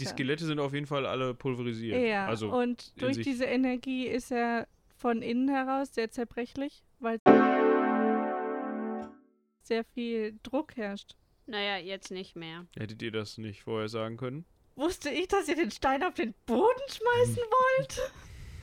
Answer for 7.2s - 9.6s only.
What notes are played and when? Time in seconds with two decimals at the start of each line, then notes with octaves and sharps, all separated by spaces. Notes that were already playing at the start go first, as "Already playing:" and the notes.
7.26 A3 C4 D4 F#4